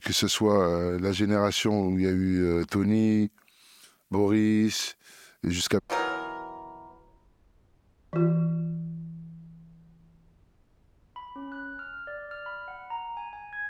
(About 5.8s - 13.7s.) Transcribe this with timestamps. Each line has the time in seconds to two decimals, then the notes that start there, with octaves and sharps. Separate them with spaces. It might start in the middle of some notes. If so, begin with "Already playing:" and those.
5.90 B2 E3 F#3 A#4
8.13 E3 F4
11.16 B5
11.36 C#4
11.52 F#6
11.79 F6
12.07 D5
12.31 F6
12.46 B5
12.68 F#5
12.90 A#5
13.17 G#5
13.33 G#5
13.53 G#6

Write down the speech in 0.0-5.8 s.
que ce soit euh, la génération où il y a eu euh, Tony, Boris, jusqu'à